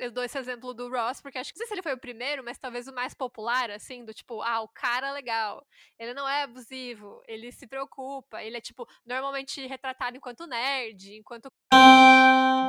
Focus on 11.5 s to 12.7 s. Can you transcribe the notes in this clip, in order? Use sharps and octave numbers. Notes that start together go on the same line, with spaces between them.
C4 G5